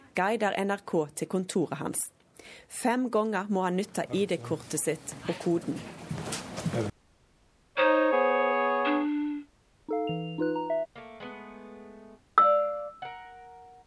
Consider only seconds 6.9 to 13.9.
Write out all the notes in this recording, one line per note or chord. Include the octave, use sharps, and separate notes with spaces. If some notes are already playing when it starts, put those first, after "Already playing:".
D#4 C5 C#5
B3 G#4 C#5
D4
D#4 A4 F5
E3 F7
D#4 F4 B4 F#6
A#5
E5
A3 A#3
G#3 A3 B3
D4 D5 F5 E6
A#4 F#5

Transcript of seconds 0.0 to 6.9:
guider NRK til kontoret hans. Fem ganger må han nytte ID-kortet sitt og koden.